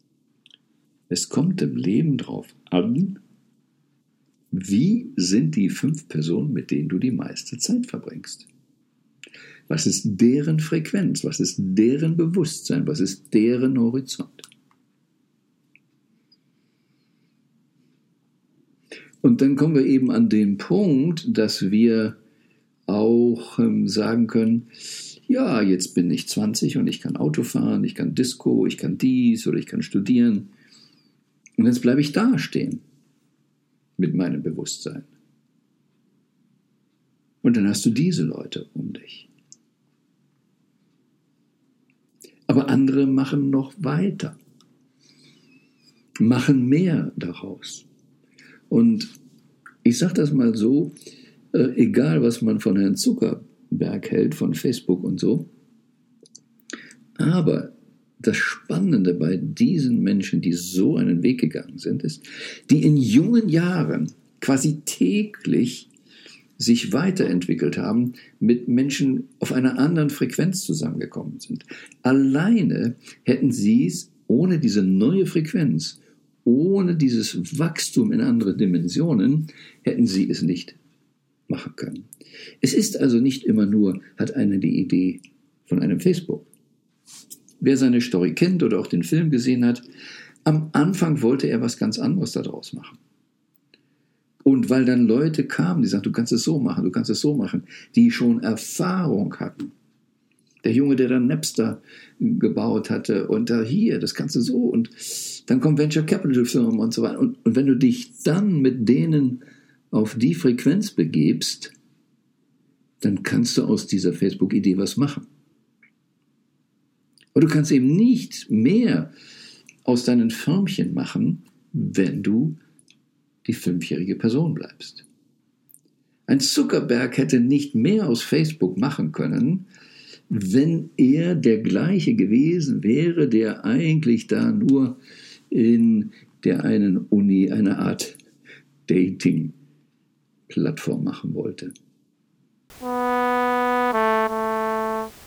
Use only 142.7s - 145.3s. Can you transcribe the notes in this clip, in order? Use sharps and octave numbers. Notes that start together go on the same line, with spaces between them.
B3
A3
A3